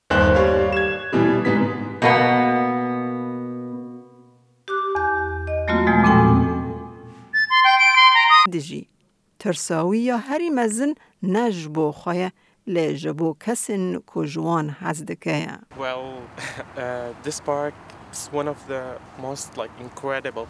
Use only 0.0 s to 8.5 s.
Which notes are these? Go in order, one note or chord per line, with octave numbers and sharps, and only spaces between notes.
G1 D#2 D#3 A#3 C5 F#6
G3 C#5 F5
G#6 E7
B2 E3 G3
G#2 B3 B6
B2 A#3 B3
G4 D6 F#6
E2 G6
D#5
F#3 A3 A#3 C4 F4 F#4
E2 B2 F3 G#3 A#3
A#2 C4 C#4 A4 G5 G#5
A6
C6
G5
D7
C6
A#5
D#6